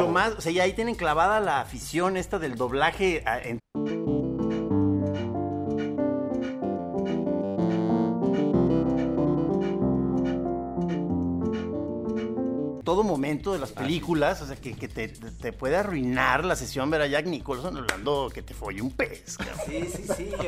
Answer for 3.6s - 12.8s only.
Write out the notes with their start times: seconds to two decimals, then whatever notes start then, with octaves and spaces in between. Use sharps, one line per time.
3.75 D3 A3
3.90 E3
4.06 C2 D3
4.23 E3
4.38 E3 A3
4.70 G2 D3
4.98 C3
5.02 D3 D4
5.18 A#2
5.34 D3 F4
5.50 D3
5.66 D3 A3
5.98 C3 D4
6.30 A#2 C4
6.62 G2 F4
6.78 F2
6.94 F2 G3
7.09 E2
7.25 F2 D4
7.42 G2
7.58 A2 F3
7.89 A#3
8.21 C3 G3
8.37 D3
8.53 C2 F3
8.69 E3
8.85 E3 C4
9.17 D3 E3
9.26 F3
9.37 E3
9.49 F3 G3
9.81 C2
10.13 C4
10.45 F4
10.77 F3
10.88 E3
10.93 D3
11.09 F2 D3
11.25 C3
11.41 A#2 A3
11.57 F2
11.73 A2 D4
11.88 A#2
12.05 A3
12.37 C4
12.57 D3